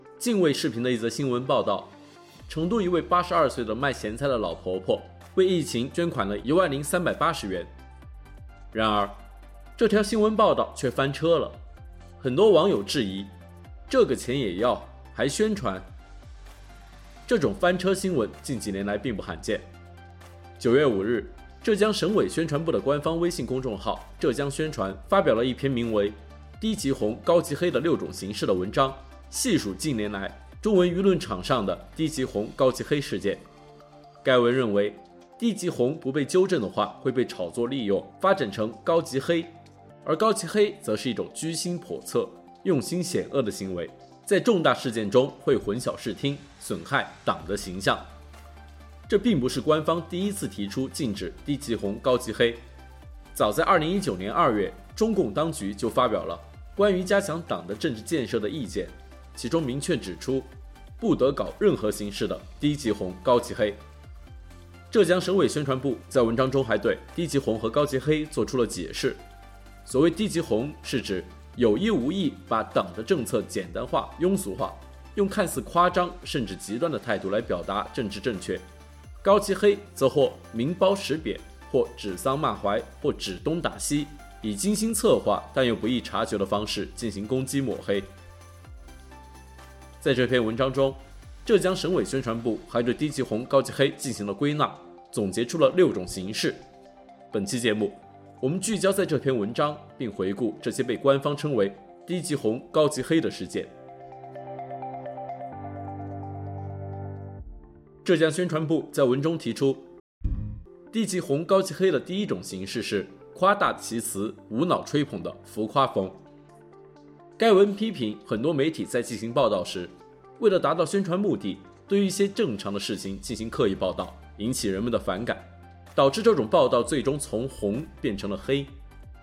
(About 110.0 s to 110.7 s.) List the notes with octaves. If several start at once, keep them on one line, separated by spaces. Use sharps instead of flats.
G#2